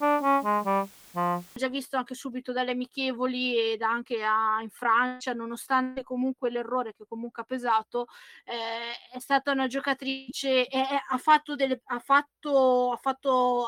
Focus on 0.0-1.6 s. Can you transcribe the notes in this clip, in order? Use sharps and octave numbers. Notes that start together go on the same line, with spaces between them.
D4
C#4
G#3
G3
F3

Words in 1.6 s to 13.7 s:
già visto anche subito dalle amichevoli ed anche a, in Francia, nonostante comunque l'errore che comunque ha pesato, eh, è stata una giocatrice, e ha, fatto delle, ha, fatto, ha, fatto,